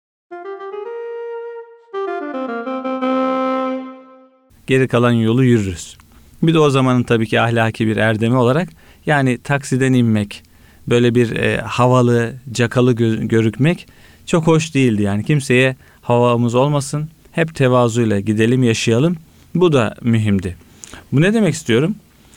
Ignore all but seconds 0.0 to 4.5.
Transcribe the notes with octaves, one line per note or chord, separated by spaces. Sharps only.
F4
G4
G4
G#4
A#4
G4
F4
D4
C4
A#3
C4
C4
C4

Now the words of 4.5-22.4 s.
Geri kalan yolu yürürüz. Bir de o zamanın tabii ki ahlaki bir erdemi olarak yani taksiden inmek, böyle bir e, havalı, cakalı gö- görükmek çok hoş değildi. Yani kimseye havamız olmasın. Hep tevazuyla gidelim, yaşayalım. Bu da mühimdi. Bu ne demek istiyorum?